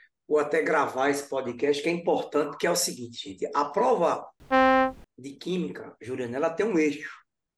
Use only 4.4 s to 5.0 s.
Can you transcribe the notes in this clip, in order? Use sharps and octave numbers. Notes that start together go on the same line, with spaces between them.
C4